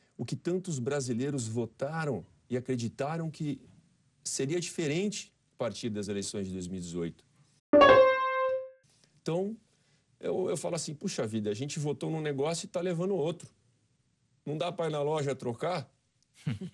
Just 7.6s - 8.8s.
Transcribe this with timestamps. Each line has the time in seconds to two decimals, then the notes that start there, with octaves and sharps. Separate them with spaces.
7.73 D4
7.81 C#5
7.89 C5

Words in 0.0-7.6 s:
o que tantos brasileiros votaram e acreditaram que seria diferente a partir das eleições de 2018.